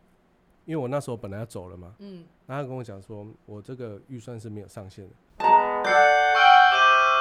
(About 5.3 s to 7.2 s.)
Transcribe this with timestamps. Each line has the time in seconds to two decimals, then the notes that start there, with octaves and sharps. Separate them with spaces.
5.40 G#3 B3 A5 A#5
5.85 A4 D5 F#5 G6 C7
6.35 F#5 G5 C#6 E6 F6
6.72 G4 C5 E5 D6 G6 D#7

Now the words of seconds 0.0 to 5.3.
因为我那时候本来要走了嘛，嗯，然后他跟我讲说，我这个预算是没有上限的，